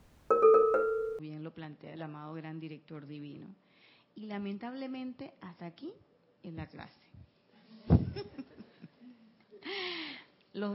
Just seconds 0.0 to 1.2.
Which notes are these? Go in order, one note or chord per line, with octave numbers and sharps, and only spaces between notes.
A#4
A4
A#4
B4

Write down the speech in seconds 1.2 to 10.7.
bien lo plantea el amado Gran Director Divino. Y lamentablemente hasta aquí en la clase. Los